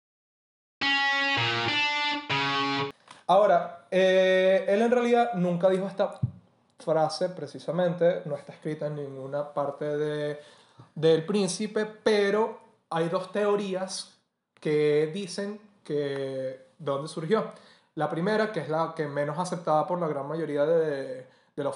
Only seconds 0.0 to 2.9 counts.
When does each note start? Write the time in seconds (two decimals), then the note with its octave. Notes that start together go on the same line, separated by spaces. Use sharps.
0.82 C#4
1.38 A#2
1.69 D4
2.30 C#3